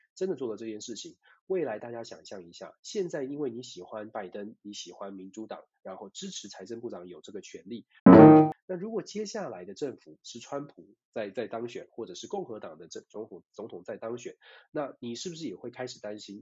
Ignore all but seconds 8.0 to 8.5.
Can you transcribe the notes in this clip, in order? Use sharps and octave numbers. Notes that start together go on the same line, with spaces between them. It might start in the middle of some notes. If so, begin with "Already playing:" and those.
F#2
A2
D#3